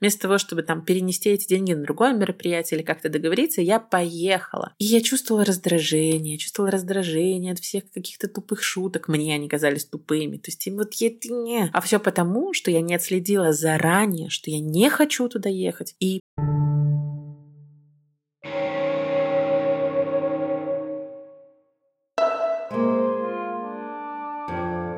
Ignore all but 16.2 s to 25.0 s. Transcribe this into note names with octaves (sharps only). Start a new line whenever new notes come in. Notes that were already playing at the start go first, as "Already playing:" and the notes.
D3
D#3 C4 C#4 C#5
E5
G#3 A#3 C5
F4
D4
F2